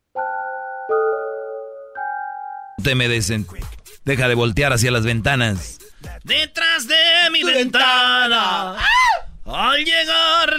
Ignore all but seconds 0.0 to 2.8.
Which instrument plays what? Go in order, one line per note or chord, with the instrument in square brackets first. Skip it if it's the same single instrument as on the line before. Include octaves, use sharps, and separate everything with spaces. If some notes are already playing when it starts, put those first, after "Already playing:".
[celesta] C5 G5 A5 F6 F#6
A4 D#5 G5 D#6 F6 F#6
C#5
G5 G#5 F6 G6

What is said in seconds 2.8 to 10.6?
te me desen. Deja de voltear hacia las ventanas. Detrás de mi ventana. Al llegar